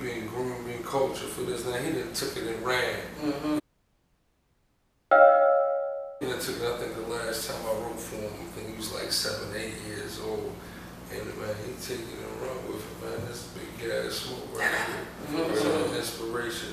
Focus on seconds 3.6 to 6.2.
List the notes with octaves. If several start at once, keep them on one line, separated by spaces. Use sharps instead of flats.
C#5 D#5 F5 G5 E6 F6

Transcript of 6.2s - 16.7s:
He done took it, I think the last time I wrote for him, I think he was like seven, eight years old, and man, he take it and run with it, man, this big ass smoke right here. It's an inspiration